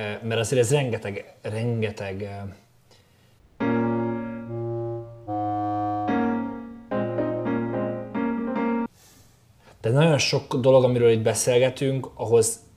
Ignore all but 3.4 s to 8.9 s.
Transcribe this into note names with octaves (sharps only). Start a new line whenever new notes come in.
A#2 A#3 C#4
A#2
G#2
A#3 C#4
A#2 G#3 C4
C4 D#4
A#3 C#4
G#3 C4
A#3 C#4
A#3
C4
A#3 C#4